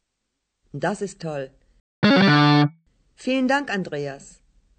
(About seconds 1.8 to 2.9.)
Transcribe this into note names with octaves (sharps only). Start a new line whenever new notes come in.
G#3
C#4
F#3
G3
D3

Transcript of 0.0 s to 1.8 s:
Das ist toll.